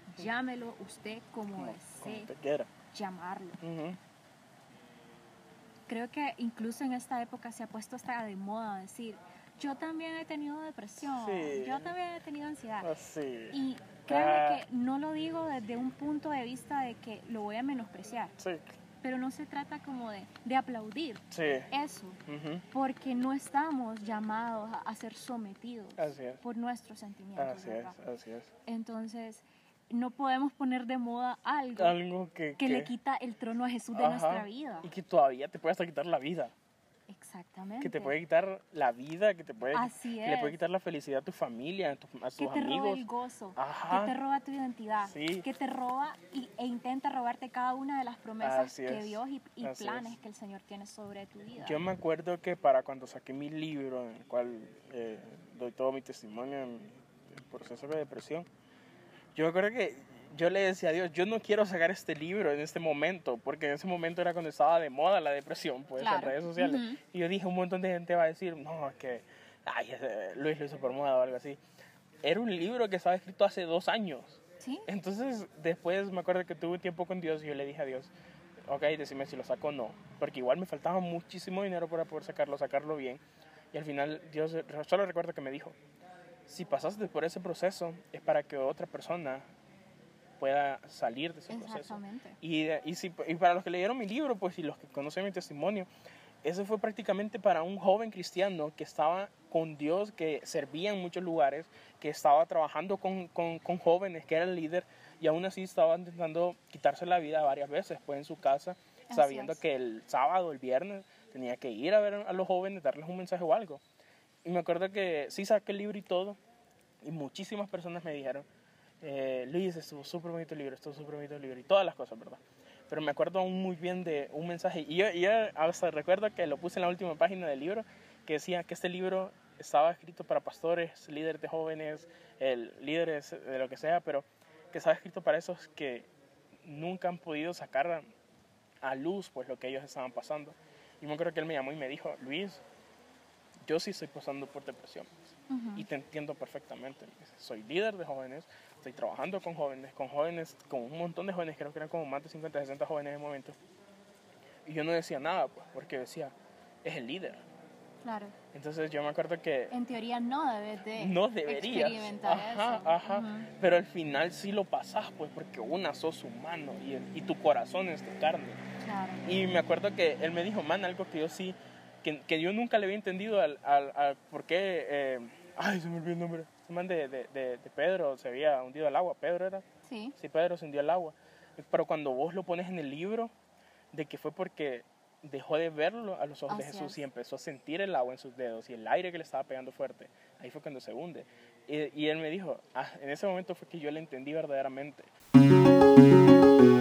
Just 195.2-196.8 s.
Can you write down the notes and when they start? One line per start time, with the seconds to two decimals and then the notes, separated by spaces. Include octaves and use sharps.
195.34 C#3
195.50 F#3
195.65 C#4
195.81 G#4
195.97 C#3
196.11 F#3
196.27 C#4
196.42 G#4
196.59 B2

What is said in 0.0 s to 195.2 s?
Llámelo usted como Como- desee como te quiera. llamarlo. Creo que incluso en esta época se ha puesto hasta de moda decir, yo también he tenido depresión, Sí. yo también he tenido ansiedad. Así. Y créeme Ah. que no lo digo desde un punto de vista de que lo voy a menospreciar, Sí. Pero no se trata como de, de aplaudir Sí. eso, porque no estamos llamados a, a ser sometidos por nuestros sentimientos. Así es, así es. Entonces, no podemos poner de moda algo, Algo que, que le quita el trono a Jesús de Ajá. nuestra vida. Y que todavía te puede hasta quitar la vida. Exactamente. Que te puede quitar la vida, que te puede, Así que le puede es. quitar la felicidad a tu familia, a, tus- a tus que te roba amigos. el gozo, Ajá. que te roba tu identidad, Sí. que te roba y- e intenta robarte cada una de las promesas Así que es. Dios y, planes es. que el Señor tiene sobre tu vida. Yo me acuerdo que para cuando saqué mi libro, en el cual eh, doy todo mi testimonio en el proceso de depresión, yo me acuerdo que yo le decía a Dios, yo no quiero sacar este libro en este momento, porque en ese momento era cuando estaba de moda la depresión, pues en Claro. redes sociales. Y yo dije, un montón de gente va a decir, no, es que ay, Luis lo hizo por moda o algo así. Era un libro que estaba escrito hace dos años. ¿Sí? Entonces, después me acuerdo que tuve un tiempo con Dios y yo le dije a Dios, ok, decime si lo saco o no, porque igual me faltaba muchísimo dinero para poder sacarlo, sacarlo bien. Y al final Dios, solo recuerdo que me dijo, si pasaste por ese proceso es para que otra persona pueda salir de ese proceso. Y, y, si, y para los que leyeron mi libro, pues y los que conocen mi testimonio, ese fue prácticamente para un joven cristiano que estaba con Dios, que servía en muchos lugares, que estaba trabajando con, con, con jóvenes, que era el líder, y aún así estaba intentando quitarse la vida varias veces, pues en su casa, Así sabiendo es. que el sábado, el viernes, tenía que ir a ver a los jóvenes, darles un mensaje o algo. Y me acuerdo que sí saqué el libro y todo, y muchísimas personas me dijeron, eh, Luis, estuvo súper bonito el libro, estuvo súper bonito el libro, y todas las cosas, ¿verdad? Pero me acuerdo aún muy bien de un mensaje, y yo, yo hasta recuerdo que lo puse en la última página del libro, que decía que este libro estaba escrito para pastores, líderes de jóvenes, el, líderes de lo que sea, pero que estaba escrito para esos que nunca han podido sacar a, luz pues lo que ellos estaban pasando. Y me acuerdo que él me llamó y me dijo, Luis, yo sí estoy pasando por depresión Ujú. y te entiendo perfectamente. Soy líder de jóvenes, estoy trabajando con jóvenes, con jóvenes, con un montón de jóvenes, creo que eran como más de 50, 60 jóvenes en el momento. Y yo no decía nada, pues, porque decía, es el líder. Claro. Entonces yo me acuerdo que En teoría no debes de no deberías. experimentar Ajá, eso. ajá. Ujú. Pero al final sí lo pasas, pues, porque una sos humano y, y tu corazón es de carne. Claro. Y me acuerdo que él me dijo, man, algo que yo sí, que, que yo nunca le había entendido al, al, al por qué, eh, ay, se me olvidó el nombre, el man de, de, de, de Pedro se había hundido al agua, Pedro era, Sí. sí, Pedro se hundió al agua. Pero cuando vos lo pones en el libro, de que fue porque dejó de verlo a los ojos de Jesús es. y empezó a sentir el agua en sus dedos y el aire que le estaba pegando fuerte, ahí fue cuando se hunde. Y, y él me dijo, ah, en ese momento fue que yo le entendí verdaderamente